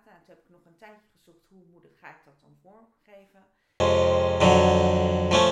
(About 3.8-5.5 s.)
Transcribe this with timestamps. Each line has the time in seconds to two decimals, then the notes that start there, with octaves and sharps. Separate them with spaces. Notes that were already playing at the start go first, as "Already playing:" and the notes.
Already playing: F2 C3 F3 G#3 C#4
4.41 F2 D3 F#3
5.31 F3 A3 C#4